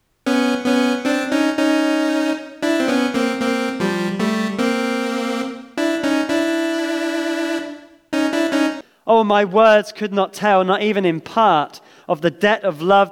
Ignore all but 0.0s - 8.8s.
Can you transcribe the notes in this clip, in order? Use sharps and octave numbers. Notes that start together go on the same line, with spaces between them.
B3 C#4
B3 C#4
C4 D4
C#4 D#4
C#4 D#4
D4 E4
C4
B3 C#4
A#3 C4
A#3 C4
F3 G3
G3 A3
A#3 C4
D4 E4
C#4 D#4
D4 E4
C#4 D#4
D4 E4
C#4 D#4